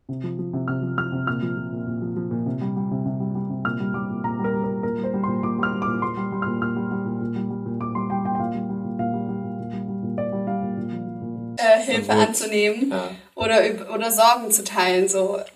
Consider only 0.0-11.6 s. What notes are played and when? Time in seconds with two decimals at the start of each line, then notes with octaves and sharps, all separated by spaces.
0.09 C3
0.24 F3
0.39 F3
0.53 C3
0.68 C3 F6
0.82 F3
0.97 F3 F6
1.12 C3
1.27 A#2 F6
1.42 F3
1.57 F3
1.72 A#2
1.87 A#2
2.02 F3
2.16 F3
2.31 A#2
2.46 C3
2.61 G3
2.76 G3
2.91 C3
3.06 C3
3.20 G3
3.35 G3
3.50 C3
3.65 A#2 F6
3.80 G3
3.94 G3 D6
4.10 A#2
4.24 A#2 A#5
4.39 G3
4.44 A#4
4.54 G3
4.64 A#4
4.69 A#2
4.83 A#2 A#4
4.98 G3
5.04 C5
5.14 G3
5.23 A#2 C6
5.43 A#2 D6
5.58 G3 F6
5.73 G3
5.82 D6
5.87 A#2
6.02 A#2 C6
6.17 G3
6.32 G3
6.42 A#2 F6
6.62 A#2 F6
6.76 G3
6.91 G3
7.06 A#2
7.21 A#2
7.36 G3
7.50 G3
7.66 A#2
7.80 A#2 D6
7.95 G3 C6
8.10 G3 G5
8.24 A#2 G5
8.35 G5
8.39 A#2 F5
8.54 G3
8.69 G3
8.84 A#2
8.99 A#2 F5
9.14 G3
9.29 G3
9.43 A#2
9.59 A#2
9.73 G3
9.88 G3
10.03 A#2
10.17 A#2 D5
10.33 G3
10.47 G3 F5
10.62 A#2
10.77 A#2
10.92 F3
11.07 F3
11.22 A#2
11.36 A#2